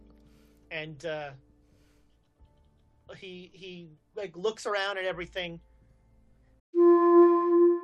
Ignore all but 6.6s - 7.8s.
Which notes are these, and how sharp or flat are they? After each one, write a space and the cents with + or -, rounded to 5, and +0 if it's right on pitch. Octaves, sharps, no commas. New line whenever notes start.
F4 -20